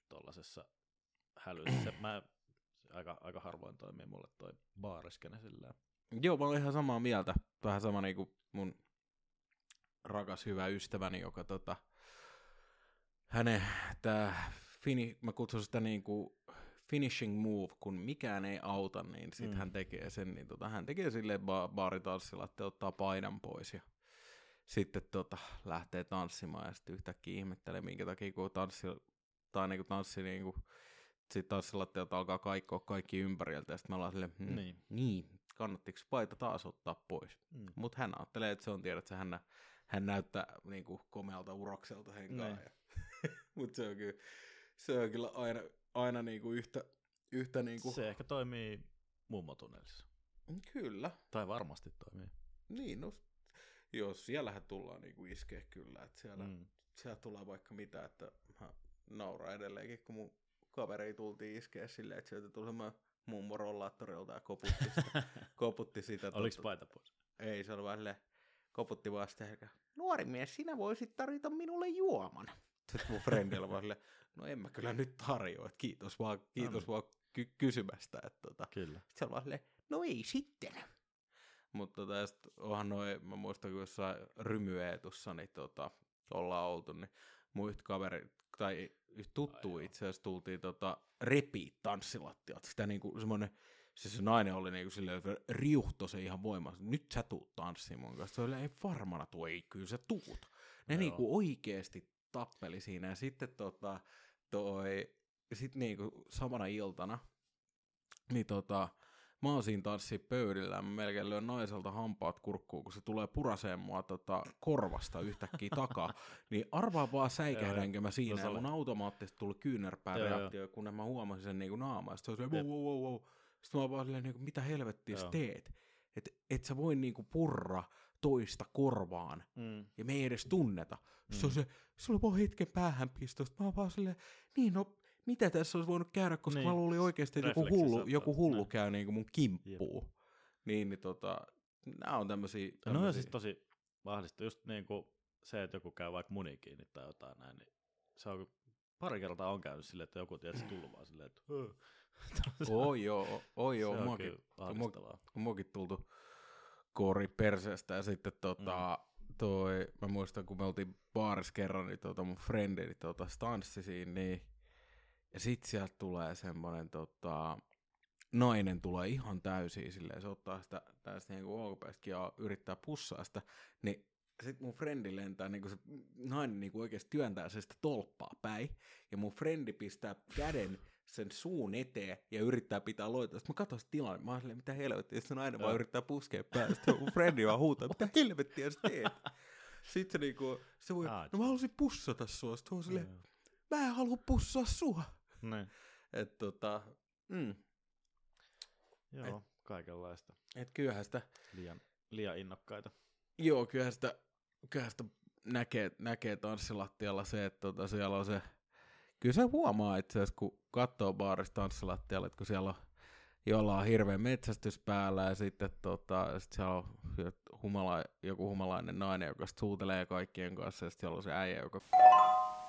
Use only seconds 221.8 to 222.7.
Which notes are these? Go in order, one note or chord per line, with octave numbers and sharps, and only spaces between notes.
F#5
D#5
A#5
C6
D#6